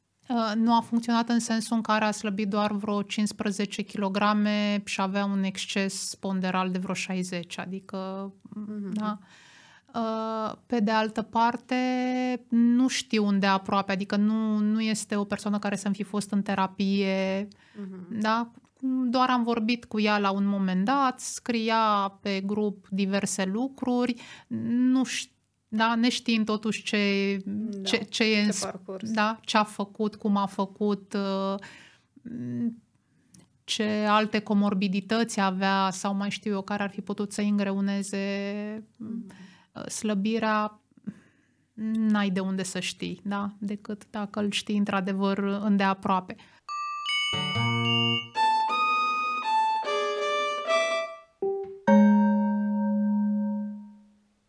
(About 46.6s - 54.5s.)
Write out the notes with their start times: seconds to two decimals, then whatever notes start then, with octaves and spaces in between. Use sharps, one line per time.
46.69 D6
47.06 C#7 F#7
47.33 D3 F#3
47.55 A#2
47.85 F7
48.35 A5
48.70 D#6
49.44 A5
49.85 G#4 D5
50.20 D5
50.67 E5 D6
51.42 G4
51.87 G#3 C#5 A#5 G6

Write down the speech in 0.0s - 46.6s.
nu a funcționat în sensul în care a slăbit doar vreo 15 kg și avea un exces ponderal de vreo 60, adică, mm-hmm. da. Uh, pe de altă parte, nu știu unde aproape, adică nu, nu este o persoană care să-mi fi fost în terapie, mm-hmm. da? Doar am vorbit cu ea la un moment dat, scria pe grup diverse lucruri, nu știu da, neștiind totuși ce, da, ce, ce, e ce, parcurs. da, ce a făcut, cum a făcut, uh, ce alte comorbidități avea sau mai știu eu care ar fi putut să îngreuneze mm. slăbirea, n-ai de unde să știi, da, decât dacă îl știi într-adevăr îndeaproape.